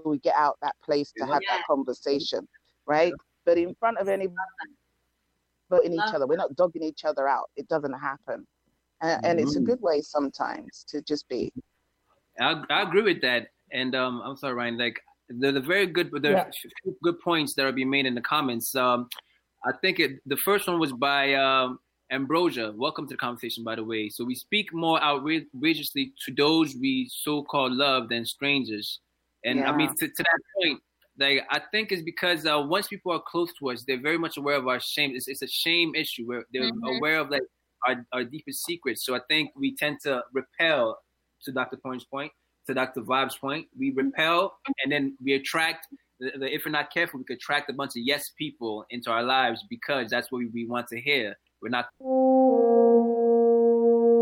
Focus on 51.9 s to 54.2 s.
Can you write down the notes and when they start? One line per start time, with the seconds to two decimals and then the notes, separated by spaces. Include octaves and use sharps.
52.03 C4
52.49 A#3
52.96 A#3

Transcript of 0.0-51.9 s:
we get out that place to have that conversation, right? But in front of any, but in each other, we're not dogging each other out. It doesn't happen, and, and it's a Mhm. good way sometimes to just be. I, I agree with that. And um, I'm sorry, Ryan. Like the, the very good, the Yeah. few good points that are being made in the comments. Um, I think it, the first one was by um, Ambrosia. Welcome to the conversation, by the way. So we speak more outrageously to those we so-called love than strangers. And I mean, to, to that point, like I think it's because uh, once people are close to us, they're very much aware of our shame. It's, it's a shame issue where they're Mhm. aware of like our, our deepest secrets. So I think we tend to repel. To Dr. Point's point, to Dr. Vibe's point, we repel and then we attract. the- the- If we're not careful, we could attract a bunch of yes people into our lives because that's what we, we want to hear. We're not